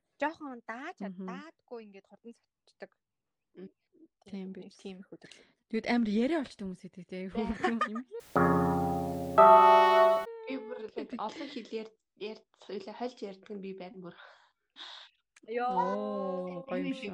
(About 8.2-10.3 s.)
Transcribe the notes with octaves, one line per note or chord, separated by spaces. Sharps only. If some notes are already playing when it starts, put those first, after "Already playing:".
F2 C#3
G3 F#4 E5 A5 D#6